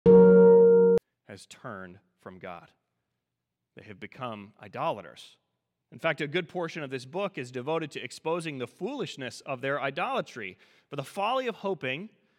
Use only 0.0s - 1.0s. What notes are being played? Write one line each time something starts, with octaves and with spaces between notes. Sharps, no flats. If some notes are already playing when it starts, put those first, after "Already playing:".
F#3 A#4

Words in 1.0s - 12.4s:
has turned from God. They have become idolaters. In fact, a good portion of this book is devoted to exposing the foolishness of their idolatry, for the folly of hoping